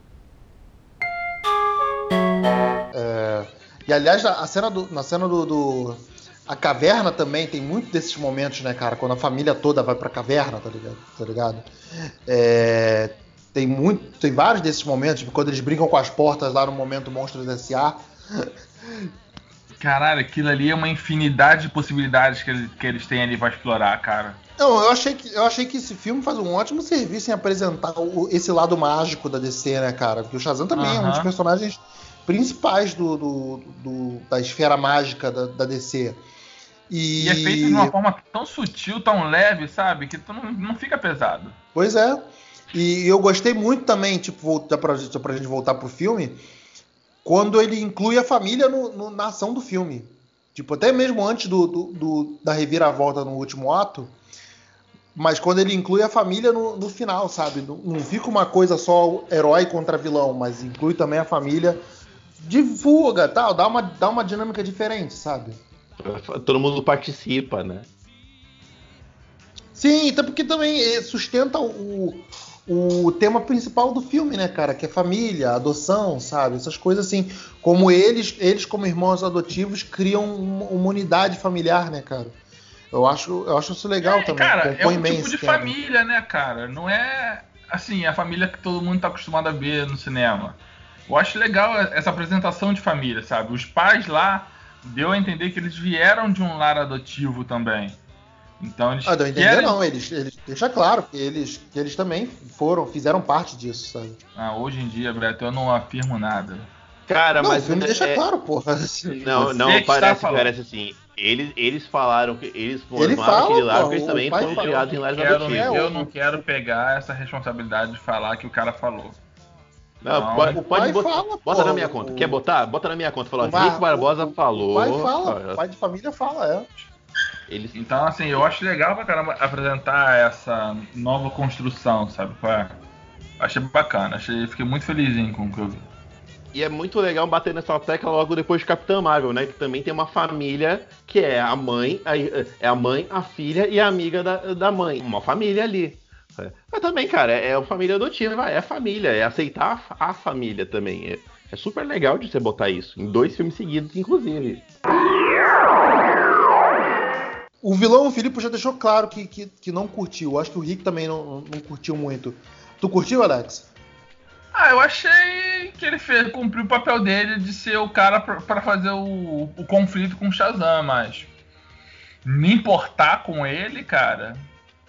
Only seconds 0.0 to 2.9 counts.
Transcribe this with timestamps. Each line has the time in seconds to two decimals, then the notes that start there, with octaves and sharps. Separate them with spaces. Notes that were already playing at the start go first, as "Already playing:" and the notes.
1.02 F5 C7
1.44 G#4 D6
1.80 G#4 C#5
2.11 F#3 C#5 E5
2.43 B2 A4 D#5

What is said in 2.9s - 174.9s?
É, e aliás, a cena do, na cena do, do- A caverna também tem muito desses momentos, né, cara? Quando a família toda vai pra caverna, tá ligado? Tá ligado? É, tem muito. Tem vários desses momentos, tipo, quando eles brincam com as portas lá no momento Monstros S.A. Caralho, aquilo ali é uma infinidade de possibilidades que, ele- que eles têm ali pra explorar, cara. Não, eu achei, que, eu achei que esse filme faz um ótimo serviço em apresentar o- esse lado mágico da DC, né, cara? Porque o Shazam também é um dos personagens principais do, do- do- da esfera mágica da, da DC. E, E é feito de uma forma tão sutil, tão leve, sabe? Que tu não, não fica pesado. Pois é. E eu gostei muito também, tipo, voltar pra, pra gente voltar pro filme, quando ele inclui a família no- no- na ação do filme. Tipo, até mesmo antes do, do- do- da reviravolta no último ato, mas quando ele inclui a família no, no final, sabe? Não, não fica uma coisa só herói contra vilão, mas inclui também a família de fuga tal, dá uma, dá uma dinâmica diferente, sabe? Todo mundo participa, né? Sim, até porque também eh, sustenta o, o tema principal do filme, né, cara? Que é família, adoção, sabe? Essas coisas assim. Como eles, eles como irmãos adotivos, criam uma, uma unidade familiar, né, cara? Eu acho, eu acho isso legal É, também. cara, é um tipo de tema. família, né, cara? Não é assim, a família que todo mundo tá acostumado a ver no cinema. Eu acho legal essa apresentação de família, sabe? Os pais lá deu a entender que eles vieram de um lar adotivo também. Então eles Ah, deu a entender querem... não, eles, eles deixa claro que eles, que eles também foram, fizeram parte disso, sabe? Ah, hoje em dia, Beto, eu não afirmo nada. Cara, não, mas o filme é- deixa é- claro, porra. Não, Você não, está parece, parece assim. Eles, eles falaram que eles Ele formaram fala, aquele lar porque eles também foram criados em lares adotivos. Eu não quero pegar essa responsabilidade de falar que o cara falou. Não, Não, pode, o pode pai botar, fala, bota pô, na minha conta. o- Quer botar? Bota na minha conta. Falou, O Mar- Rick Barbosa o- o falou. pai fala, ó, o pai de família fala, é. Eles, Então, assim, eu acho legal pra caramba apresentar essa nova construção, sabe? é? Achei bacana, achei, fiquei muito felizinho com o que eu vi. E é muito legal bater nessa tecla logo depois de Capitã Marvel, né? Que também tem uma família que é a mãe, a, é a mãe, a filha e a amiga da, da mãe. Uma família ali. É. Mas também, cara, é uma família adotiva, é família, é aceitar a, a família também. É, é super legal de você botar isso. Em dois filmes seguidos, inclusive. O vilão, o Filipe já deixou claro que, que, que não curtiu. Acho que o Rick também não, não curtiu muito. Tu curtiu, Alex? Ah, eu achei que ele fez, cumpriu o papel dele de ser o cara pra, pra fazer o, o conflito com o Shazam, mas me importar com ele, cara,